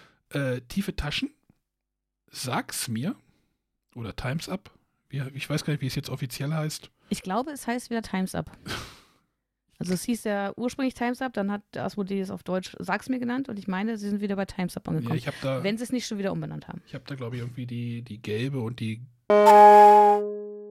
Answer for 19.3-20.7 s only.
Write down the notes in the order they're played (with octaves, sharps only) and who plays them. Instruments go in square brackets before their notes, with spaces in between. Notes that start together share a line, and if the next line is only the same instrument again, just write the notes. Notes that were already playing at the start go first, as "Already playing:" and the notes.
Already playing: [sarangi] G#3
[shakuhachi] A5
G#5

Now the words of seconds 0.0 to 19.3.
Äh, tiefe Taschen, sag's mir, oder Times Up, ich weiß gar nicht, wie es jetzt offiziell heißt. Ich glaube, es heißt wieder Times Up. Also es hieß ja ursprünglich Times Up, dann hat Asmodee es auf Deutsch Sag's mir genannt und ich meine, sie sind wieder bei Times Up Ja, angekommen. ich habe da, wenn sie es nicht schon wieder umbenannt haben. ich habe da glaube ich irgendwie die, die gelbe und die